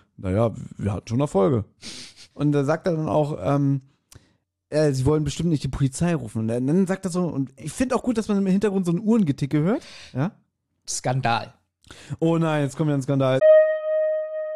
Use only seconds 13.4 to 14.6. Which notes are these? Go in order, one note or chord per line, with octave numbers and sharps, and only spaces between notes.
D#5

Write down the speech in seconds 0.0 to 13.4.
naja, wir hatten schon Erfolge. Und da sagt er dann auch, ähm, äh, sie wollen bestimmt nicht die Polizei rufen. Und dann sagt er so, und ich finde auch gut, dass man im Hintergrund so ein Uhrengeticke hört. Ja? Skandal. Oh nein, jetzt kommt ja ein Skandal.